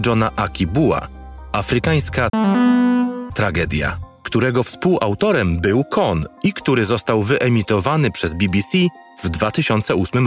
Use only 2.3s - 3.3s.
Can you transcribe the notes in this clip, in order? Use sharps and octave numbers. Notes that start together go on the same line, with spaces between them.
A3
G3
B3